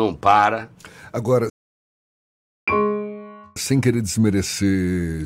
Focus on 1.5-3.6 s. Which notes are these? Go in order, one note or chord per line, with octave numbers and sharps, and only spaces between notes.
G#3 C6 C#6 D7